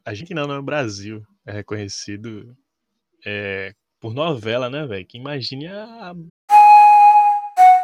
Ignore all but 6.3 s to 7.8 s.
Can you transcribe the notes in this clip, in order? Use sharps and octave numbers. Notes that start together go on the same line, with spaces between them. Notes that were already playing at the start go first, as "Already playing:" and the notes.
G#5
F#5